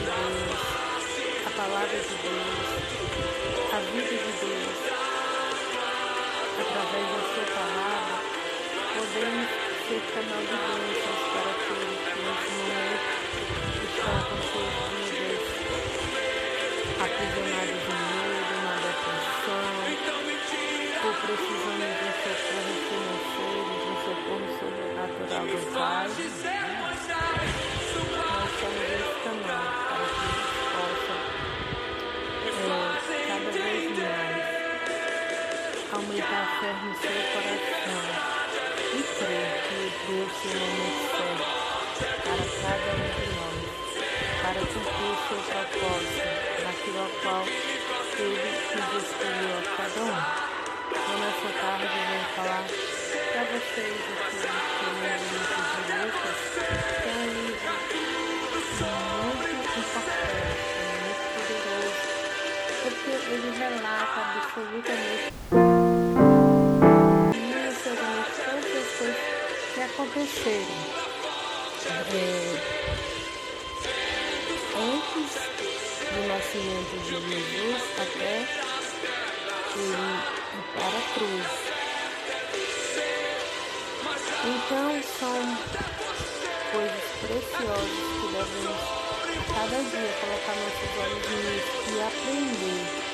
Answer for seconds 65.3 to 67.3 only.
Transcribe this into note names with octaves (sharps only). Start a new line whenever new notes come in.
F3 A#3 F4
D3 G3 C4
E3 G3 D4 A4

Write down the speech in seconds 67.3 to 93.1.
minuciosamente, todas as coisas que aconteceram. É, antes do nascimento de Jesus até e para a cruz. Então são coisas preciosas que devemos cada dia colocar nossos olhos nisso e aprender